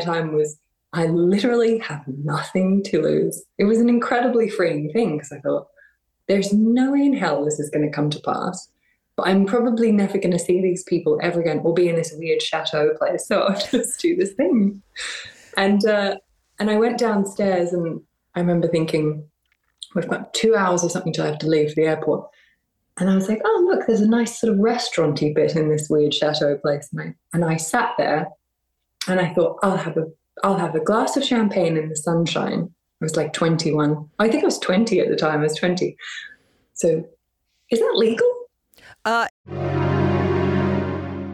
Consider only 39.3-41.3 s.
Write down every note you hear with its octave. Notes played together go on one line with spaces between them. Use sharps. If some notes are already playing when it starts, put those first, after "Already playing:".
F#2 C#3 F#3 G3 D#4 F4